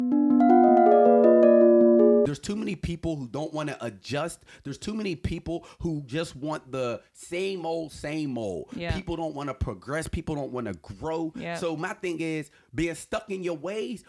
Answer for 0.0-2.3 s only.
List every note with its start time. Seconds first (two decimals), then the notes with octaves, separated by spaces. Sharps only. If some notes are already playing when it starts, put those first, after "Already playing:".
Already playing: B3
0.12 D4
0.30 B3
0.40 F5
0.49 F4 F#5
0.64 A#3 D#5
0.77 F5
0.86 G#4
0.92 D5
1.05 A#3 B4
1.24 F4 D#5
1.43 A#3 D5
1.61 F4
1.81 A#3
1.99 G#4